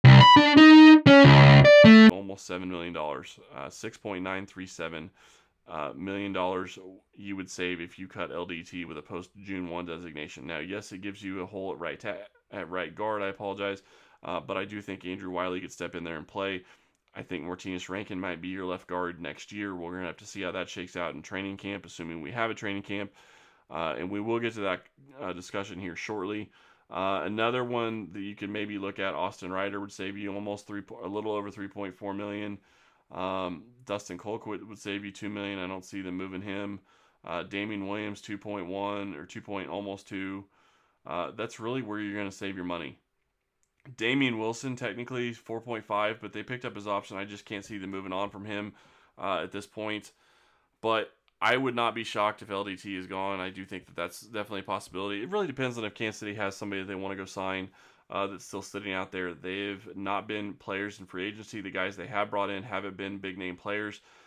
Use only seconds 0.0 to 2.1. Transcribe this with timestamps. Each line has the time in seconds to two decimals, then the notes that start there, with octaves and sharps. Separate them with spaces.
0.05 C2
0.21 B5
0.37 D4
0.57 D#4
1.07 C#4
1.24 C#2
1.65 D5
1.85 A3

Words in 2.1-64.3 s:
almost $7 million, uh, 6.937 uh, million dollars you would save if you cut LDT with a post June 1 designation. Now, yes, it gives you a hole at right ta- at right guard. I apologize, uh, but I do think Andrew Wylie could step in there and play. I think Martinez Rankin might be your left guard next year. We're gonna have to see how that shakes out in training camp, assuming we have a training camp, uh, and we will get to that uh, discussion here shortly. Uh, another one that you could maybe look at, Austin Reiter would save you almost three, a little over 3.4 million. Um, Dustin Colquitt would save you two million. I don't see them moving him. Uh, Damien Williams two point one or two point almost two. Uh, that's really where you're going to save your money. Damien Wilson technically 4.5, but they picked up his option. I just can't see them moving on from him uh, at this point. But I would not be shocked if LDT is gone. I do think that that's definitely a possibility. It really depends on if Kansas City has somebody that they want to go sign uh, that's still sitting out there. They've not been players in free agency. The guys they have brought in haven't been big name players.